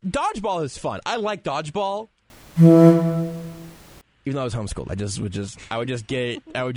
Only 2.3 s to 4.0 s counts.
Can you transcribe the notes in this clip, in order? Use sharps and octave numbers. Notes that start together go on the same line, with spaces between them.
E3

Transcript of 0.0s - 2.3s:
Dodgeball is fun. I like dodgeball.